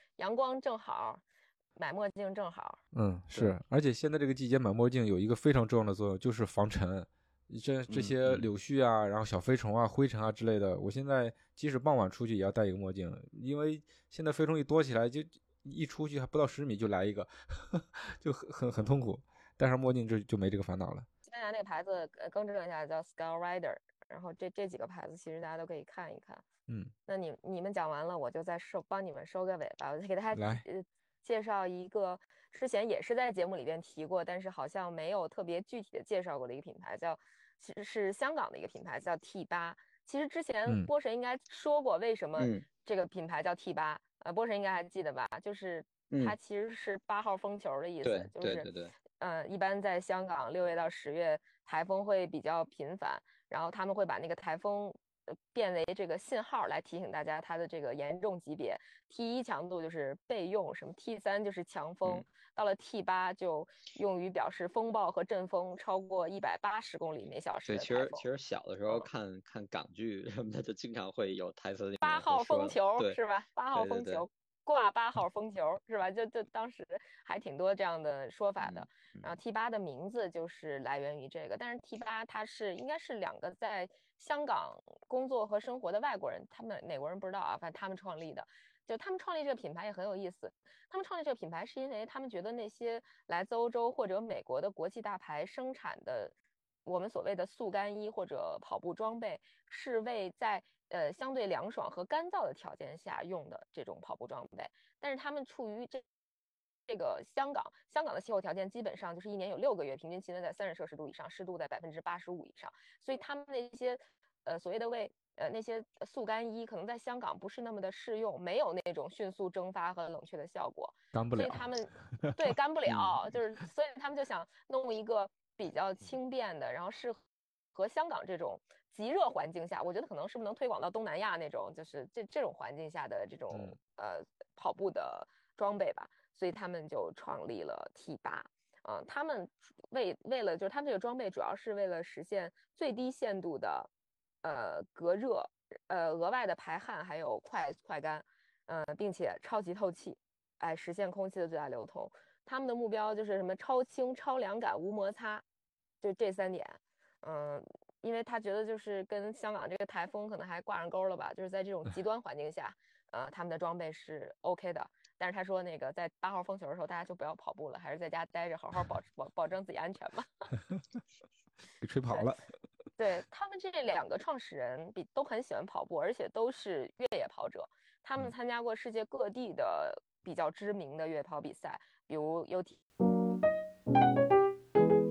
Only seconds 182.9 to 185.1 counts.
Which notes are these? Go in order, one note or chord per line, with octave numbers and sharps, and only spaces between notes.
F#3 A#3 D4
D#5
B2 G#3 C#4
G5
F#5
C#5
G4
E3 G#3 B3 G#4
G#4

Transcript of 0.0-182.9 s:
阳光正好，买墨镜正好。嗯，是。而且现在这个季节买墨镜有一个非常重要的作用，就是防尘。这这些柳絮啊，然后小飞虫啊、灰尘啊之类的，我现在即使傍晚出去也要戴一个墨镜，因为现在飞虫一多起来就。一出去还不到十米就来一个，就很很很痛苦。戴上墨镜就就没这个烦恼了。西班牙那个牌子更正一下，叫 Scout Rider。然后这这几个牌子其实大家都可以看一看。嗯，那你你们讲完了，我就再收帮你们收个尾吧，我再给大家来介绍一个之前也是在节目里边提过，但是好像没有特别具体的介绍过的一个品牌，叫 其实是香港的一个品牌，叫 T 八。其实之前波神应该说过为什么 这个品牌叫 T 八。呃，波神应该还记得吧？就是它其实是八号风球的意思，就是对对对。嗯，一般在香港六月到十月台风会比较频繁，然后他们会把那个台风变为这个信号来提醒大家它的这个严重级别。T 一强度就是备用，什么 T 三就是强风，到了 T 八就 用于表示风暴和阵风超过一百八十公里每小时。对，其实其实小的时候看看港剧什么的，就经常会有台词里八号风球是吧？八号风球。挂八号风球是吧？就就当时还挺多这样的说法的。然后 T 八的名字就是来源于这个，但是 T 八它是应该是两个在 香港工作和生活的外国人，他们美国人不知道啊？反正他们创立的，就他们创立这个品牌也很有意思。他们创立这个品牌是因为他们觉得那些来自欧洲或者美国的国际大牌生产的。我们所谓的速干衣或者跑步装备，是为在呃相对凉爽和干燥的条件下用的这种跑步装备。但是他们处于这这个香港，香港的气候条件基本上就是一年有六个月，平均气温在三十摄氏度以上，湿度在百分之八十五以上。所以他们那些呃所谓的为呃那些速干衣，可能在香港不是那么的适用，没有那种迅速蒸发和冷却的效果， 干不了。所以他们对干不了，就是所以他们就想弄一个。比较轻便的，然后适合香港这种极热环境下，我觉得可能是不是能推广到东南亚那种，就是这这种环境下的这种呃跑步的装备吧。所以他们就创立了 T 八，嗯，他们为为了就是他们这个装备主要是为了实现最低限度的呃隔热，呃额外的排汗还有快快干，嗯，并且超级透气，哎，实现空气的最大流通。他们的目标就是什么超轻、超凉感、无摩擦。就这三点，嗯，因为他觉得就是跟香港这个台风可能还挂上钩了吧，就是在这种极 端环境下，呃，他们的装备是 OK 的。但是他说那个在八号风球的时候，大家就不要跑步了，还是在家待着，好好保 保保证自己安全吧。给吹跑了。对他们这两个创始人比都很喜欢跑步，而且都是越野跑者。他们参加过世界各地的 比较知名的越野跑比赛，比如 UT。